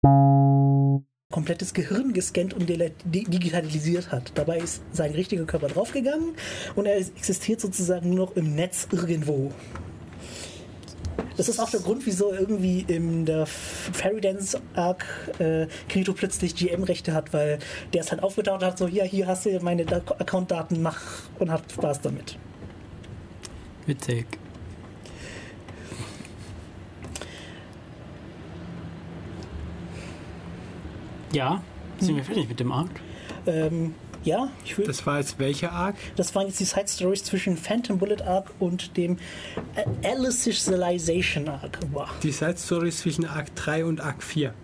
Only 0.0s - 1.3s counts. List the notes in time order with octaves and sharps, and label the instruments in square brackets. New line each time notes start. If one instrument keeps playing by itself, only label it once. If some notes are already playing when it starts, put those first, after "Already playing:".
[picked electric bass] C#3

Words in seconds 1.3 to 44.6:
komplettes Gehirn gescannt und digitalisiert hat. Dabei ist sein richtiger Körper draufgegangen und er existiert sozusagen nur noch im Netz irgendwo. Das ist auch der Grund, wieso irgendwie in der Fairy Dance Arc äh, Kirito plötzlich GM-Rechte hat, weil der ist halt aufgetaucht und hat so, ja, hier hast du meine Da- Account-Daten, mach und hat Spaß damit. Witzig. Ja, sind wir fertig mit dem Arc? Ähm, ja, ich will. Das, Das war jetzt welcher Arc? waren jetzt die Side Stories zwischen Phantom Bullet Arc und dem äh, Alicization Arc. Wow. Die Side Stories zwischen Arc 3 und Arc 4.